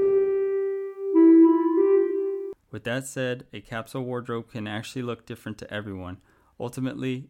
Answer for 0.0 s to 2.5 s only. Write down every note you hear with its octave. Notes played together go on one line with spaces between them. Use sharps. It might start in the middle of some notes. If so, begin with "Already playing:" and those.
Already playing: G4
E4
F4
G4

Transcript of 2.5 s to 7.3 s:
With that said, a capsule wardrobe can actually look different to everyone. Ultimately,